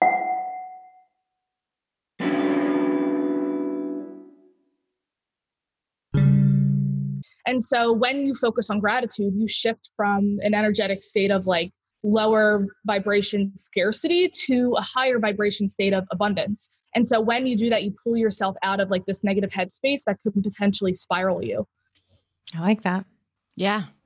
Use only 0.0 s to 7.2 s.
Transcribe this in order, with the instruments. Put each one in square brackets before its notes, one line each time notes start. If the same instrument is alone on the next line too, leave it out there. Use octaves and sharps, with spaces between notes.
[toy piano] F#5
[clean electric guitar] G3 B3 C#4 D4 E4 F#4
[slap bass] C#3 G3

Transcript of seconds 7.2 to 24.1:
And so when you focus on gratitude, you shift from an energetic state of like lower vibration scarcity to a higher vibration state of abundance. And so when you do that, you pull yourself out of like this negative headspace that could potentially spiral you. I like that. Yeah.